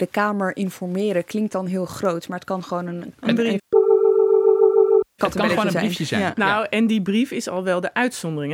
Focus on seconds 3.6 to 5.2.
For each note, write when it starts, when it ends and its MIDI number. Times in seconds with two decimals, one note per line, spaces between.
3.73 5.02 67
3.73 5.02 69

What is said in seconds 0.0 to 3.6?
De Kamer informeren klinkt dan heel groot, maar het kan gewoon een, een, brief, een,